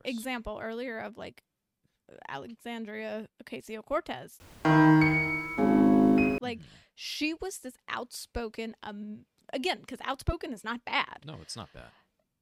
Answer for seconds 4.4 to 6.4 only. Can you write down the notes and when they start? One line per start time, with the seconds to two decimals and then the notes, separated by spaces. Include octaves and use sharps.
4.65 D#3 E4
5.01 C#7
5.58 G#1 C#3
6.18 D#7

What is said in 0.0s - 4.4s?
example earlier of like Alexandria Ocasio Cortez.